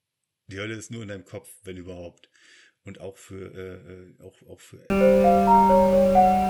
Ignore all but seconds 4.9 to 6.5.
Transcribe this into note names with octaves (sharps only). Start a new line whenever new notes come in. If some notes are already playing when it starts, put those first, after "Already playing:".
Already playing: G3
C5
F5
A#5
C#5
C#5
F#5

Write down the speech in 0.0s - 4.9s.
die Hölle ist nur in deinem Kopf, wenn überhaupt. Und auch für, äh, äh, auch, auch für